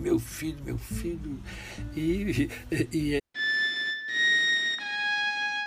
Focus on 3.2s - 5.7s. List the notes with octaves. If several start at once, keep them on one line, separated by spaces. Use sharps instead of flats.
A6
A#6
G#5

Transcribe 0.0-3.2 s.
o meu filho, meu filho. E, e,